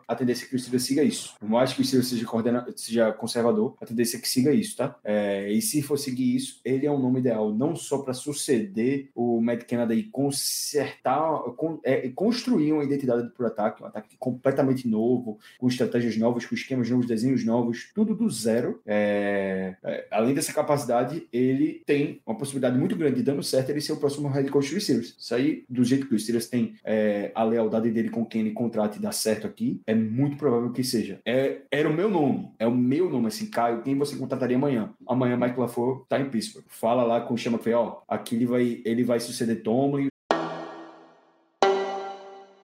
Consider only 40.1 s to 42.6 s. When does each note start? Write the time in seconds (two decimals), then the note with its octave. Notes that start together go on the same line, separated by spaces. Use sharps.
40.31 E3
41.62 G3